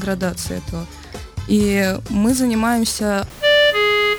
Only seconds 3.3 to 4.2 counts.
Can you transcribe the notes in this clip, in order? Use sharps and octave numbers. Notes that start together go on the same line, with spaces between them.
D5
G#4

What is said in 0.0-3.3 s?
градации этого. И мы занимаемся